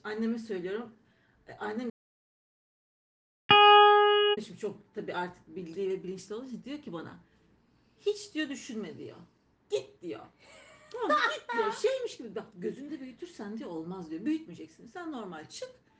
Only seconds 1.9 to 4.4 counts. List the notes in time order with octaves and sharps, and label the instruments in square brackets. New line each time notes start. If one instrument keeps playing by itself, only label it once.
[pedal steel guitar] G#4